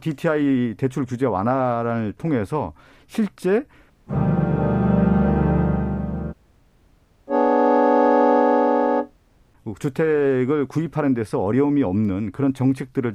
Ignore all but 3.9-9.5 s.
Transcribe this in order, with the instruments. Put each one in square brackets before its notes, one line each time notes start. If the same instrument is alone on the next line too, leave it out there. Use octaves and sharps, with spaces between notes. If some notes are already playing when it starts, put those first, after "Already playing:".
[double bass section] D2 B2 D#3 F3 G3 A3
[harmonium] B3 D4 G#4 C#5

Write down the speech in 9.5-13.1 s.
주택을 구입하는 데서 어려움이 없는 그런 정책들을